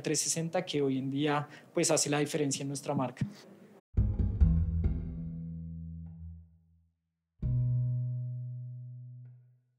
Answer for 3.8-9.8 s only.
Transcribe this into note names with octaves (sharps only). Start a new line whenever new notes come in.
G#2
F#2
E2
E2
B2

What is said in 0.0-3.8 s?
360 que hoy en día pues hace la diferencia en nuestra marca.